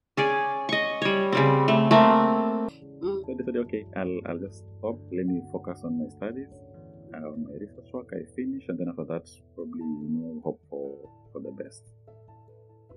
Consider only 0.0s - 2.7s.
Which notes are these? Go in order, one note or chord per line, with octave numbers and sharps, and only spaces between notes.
C#4 G#4 D5
D#5 C#6
G3 C#5
C#3 G3 C4
A3
A3 A#3 C4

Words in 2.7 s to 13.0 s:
Mm. So I decided, okay, I'll, I'll just stop. Let me focus on my studies, uh, on my research work. I finish, and then after that, probably, you know, hope for, for the best.